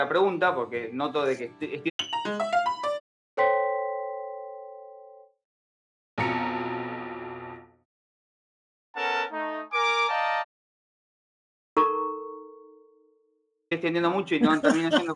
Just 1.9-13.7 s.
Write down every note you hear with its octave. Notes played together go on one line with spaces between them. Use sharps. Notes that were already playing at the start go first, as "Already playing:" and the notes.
F#7
A#5
G#3
E5
F5
B5
D5
A4 C5 C#5 G5 C6 B6
B1 F2 B2 A#5 C#7
B3 C#4 A4 A#4 F#5 A5
A3 D#4
A#4 G#5 D6
D5 D#5 F5 G5 A5 A#5
D#4 A4 A#4 A#5 C#6